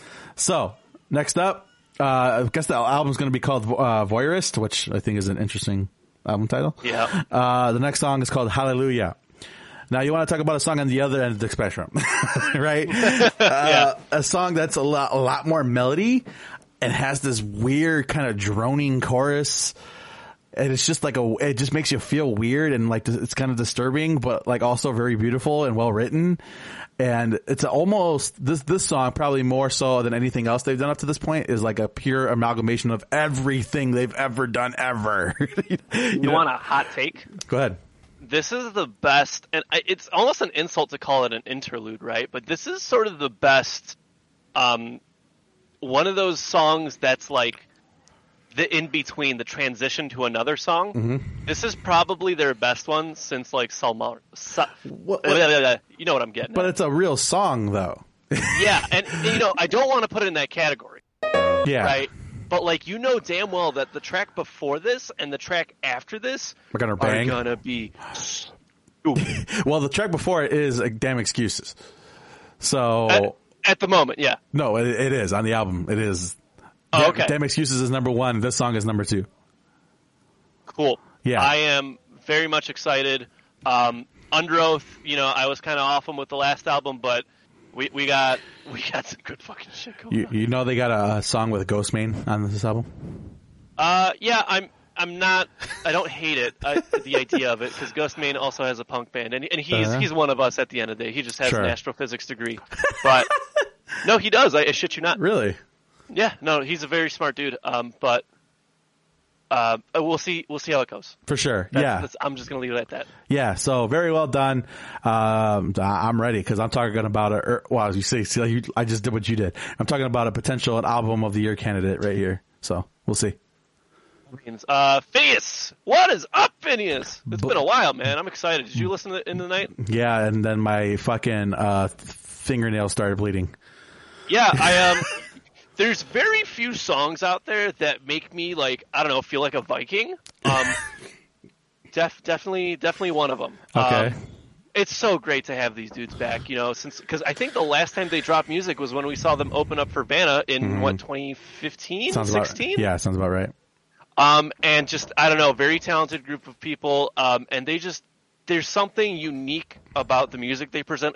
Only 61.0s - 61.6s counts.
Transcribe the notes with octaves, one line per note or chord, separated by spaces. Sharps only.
D#5
F2 C#5